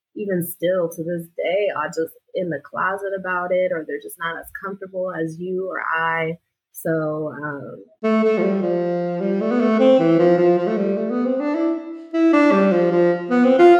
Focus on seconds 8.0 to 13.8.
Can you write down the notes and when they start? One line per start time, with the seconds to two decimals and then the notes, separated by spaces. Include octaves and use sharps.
8.04 A3
8.24 A3
8.38 F3
8.43 G3
8.62 F3
9.20 G3
9.41 A3
9.51 B3
9.60 A3
9.80 C4
9.99 E3
10.19 F3
10.38 F3
10.58 F3
10.67 A3
10.77 G3
10.97 A3
11.10 B3
11.25 C4
11.40 D4
11.54 E4
12.13 E4
12.33 D4
12.52 G3
12.71 F3
12.91 F3
13.30 B3
13.44 C4
13.59 F4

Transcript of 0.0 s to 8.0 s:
even still to this day, are just in the closet about it, or they're just not as comfortable as you or I. So, um,